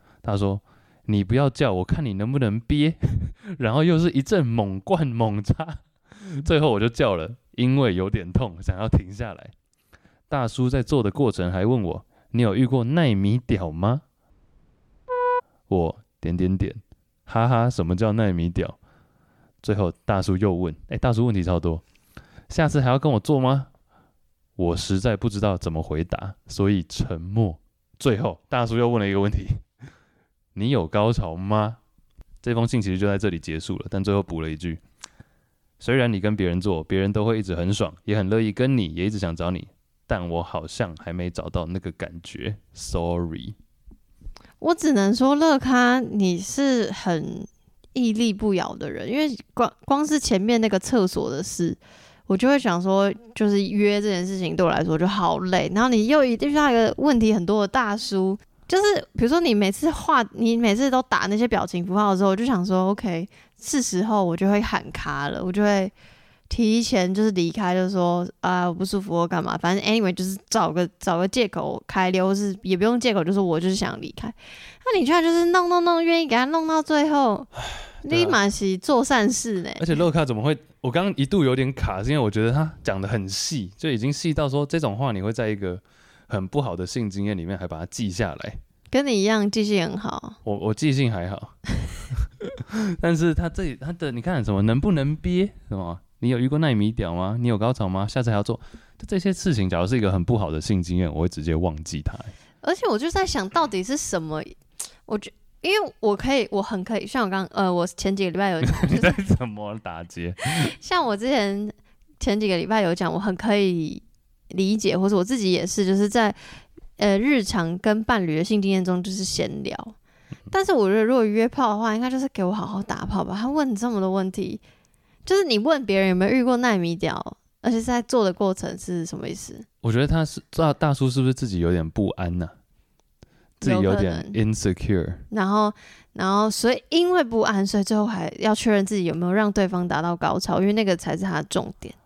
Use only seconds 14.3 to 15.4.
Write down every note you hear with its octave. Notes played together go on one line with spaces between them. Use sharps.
B4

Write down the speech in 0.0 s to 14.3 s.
他说：“你不要叫，我看你能不能憋。”然后又是一阵猛灌猛插，最后我就叫了，因为有点痛，想要停下来。大叔在做的过程还问我：“你有遇过奈米屌吗？”